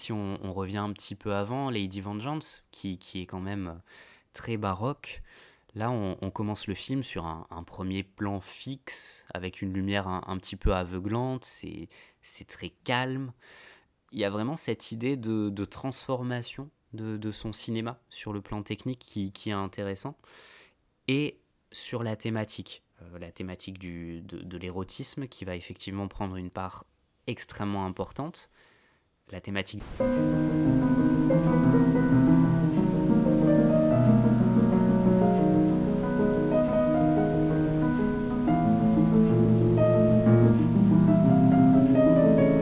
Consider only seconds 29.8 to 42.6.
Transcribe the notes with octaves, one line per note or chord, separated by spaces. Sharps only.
B3 C5
D#3
D#3
D#3
C3
B3
D#3
D#3
E3 C5
B3
B4
C3
A#4
B3
B3 B4
C3
E3
C3
D#3
F#3
D#3
A#3
D#3 C5
D#3
D5
A#3
D#5
D#3
B2 E5
A#3
A#3
F#3
A#3
F#3
A#3
F#3
G#3 F5
D#3
D#3
B3
G#3
B3
G#3
D#3
B3 D#5
B3 D#5
D#3
F5
D#3
G#3 F#5
D#3
D#3
D#3
B3
G#3
B3
B3
E3 F5
A2
A2
E3
A3
A#2
A#2
F3
F3 D#5
A3
A#2
A#2
A#3
E3
G3
E3
E3 E5
C3
F5
C3
F5
C3
C#3 E5
C#3
D#5
E3
D5
A3
C#3 C#5